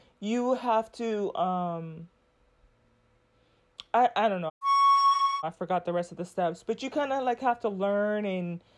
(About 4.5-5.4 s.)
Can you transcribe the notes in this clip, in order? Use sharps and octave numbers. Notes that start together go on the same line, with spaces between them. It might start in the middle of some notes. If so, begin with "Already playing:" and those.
C#6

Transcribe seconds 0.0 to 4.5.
you have to um i i don't know.